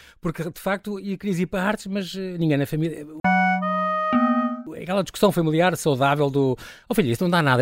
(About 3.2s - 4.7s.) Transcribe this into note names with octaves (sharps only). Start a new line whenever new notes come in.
F#3 F#5
D#5
A#3 B3